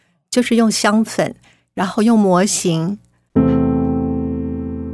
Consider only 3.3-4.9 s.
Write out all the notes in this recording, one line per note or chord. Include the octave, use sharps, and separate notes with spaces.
E2 C3 E3 A3 C4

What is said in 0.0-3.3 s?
就是用香粉，然后用模型